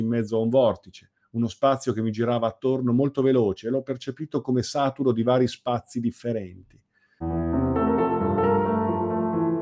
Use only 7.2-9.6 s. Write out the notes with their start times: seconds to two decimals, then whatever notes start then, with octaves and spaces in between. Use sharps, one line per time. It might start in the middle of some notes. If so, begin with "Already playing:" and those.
Already playing: E2
7.30 E3
7.53 C3
7.76 A3 A4
7.87 A#4
7.98 F3 A4
8.20 G2
8.38 A4
8.43 G2 A#4
8.65 A3
8.89 F3
9.10 A3
9.33 E3